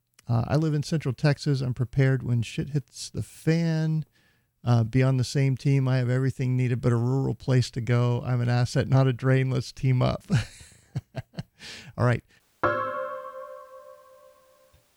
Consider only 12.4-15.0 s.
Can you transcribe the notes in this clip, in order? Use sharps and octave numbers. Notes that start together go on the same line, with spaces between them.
C5 D5 C#6 E6 F6 G#6